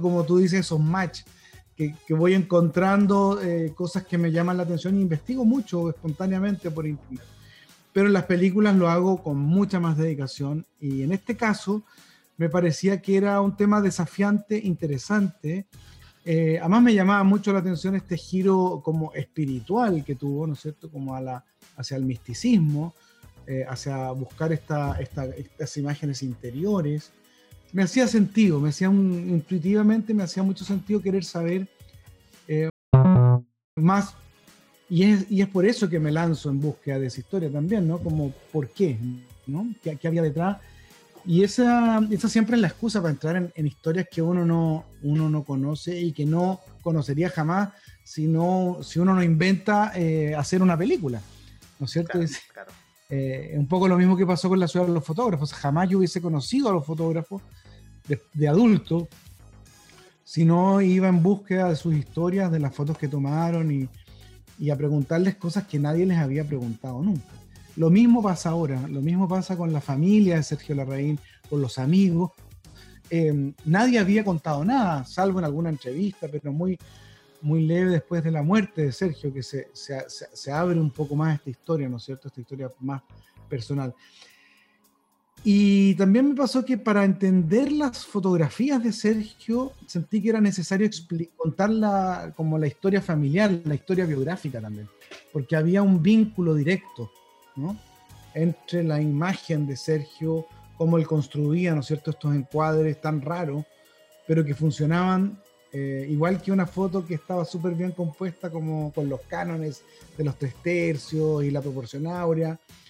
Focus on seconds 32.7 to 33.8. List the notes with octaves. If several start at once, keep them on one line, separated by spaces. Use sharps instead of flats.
C3
F#3
B2